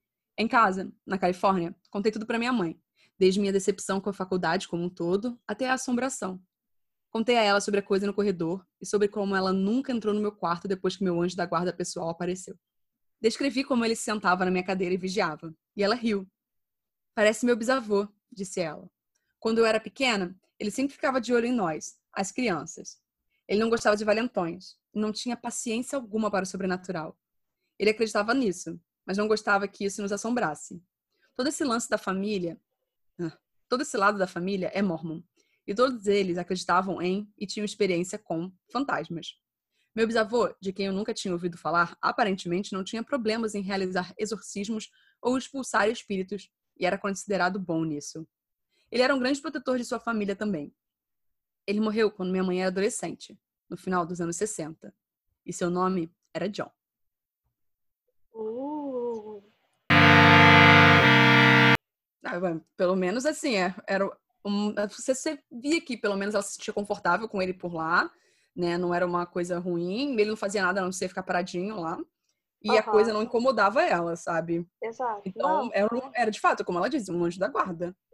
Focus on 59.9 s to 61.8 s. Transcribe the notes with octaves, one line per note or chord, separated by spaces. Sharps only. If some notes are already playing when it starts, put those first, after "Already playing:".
Already playing: G2 D3 F3 A#3 D4
A#4
C3 G3 A#3 D4